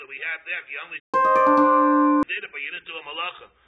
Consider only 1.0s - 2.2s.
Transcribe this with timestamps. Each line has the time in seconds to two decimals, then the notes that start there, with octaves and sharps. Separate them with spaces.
1.14 C5
1.25 D#5
1.35 D5
1.46 D4
1.57 D4